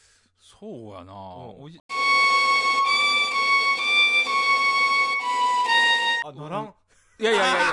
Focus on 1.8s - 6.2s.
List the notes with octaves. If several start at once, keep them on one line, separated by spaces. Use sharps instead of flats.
C#6
D6
C#6
D6
C#6
B5
A#5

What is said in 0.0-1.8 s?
そうやな、うん美味しい。